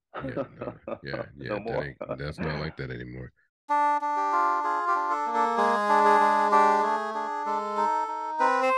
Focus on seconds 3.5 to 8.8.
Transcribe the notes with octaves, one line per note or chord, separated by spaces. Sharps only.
D4
D4
G4
F4
F4 G#4
G4
D4
A4
A#3
A4
G#3 G#4
D4
G#4
G#3
D4 G4
A3 G#4
D4 G#4
G#3 A4
D#4
D#4
C4 B4
C5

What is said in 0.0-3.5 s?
Yeah, no, yeah, yeah. No that more. ain't- that's not like that anymore.